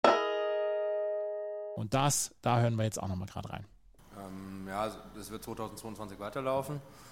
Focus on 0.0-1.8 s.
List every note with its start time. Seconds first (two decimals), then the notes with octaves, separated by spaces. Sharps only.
0.04 E4 G#4 A#4 D#5